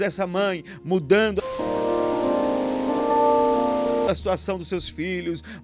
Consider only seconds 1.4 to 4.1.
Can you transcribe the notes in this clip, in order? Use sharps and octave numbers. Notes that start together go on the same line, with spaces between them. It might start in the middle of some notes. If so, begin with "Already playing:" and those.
Already playing: C5
A#2 G3 A#3 D#4
G4
F4
D#4
D4
D3 G#3 C4
F4
D#4
C3 D#3 A#3 D4
C4
D4
D3 F3 A#3
A#4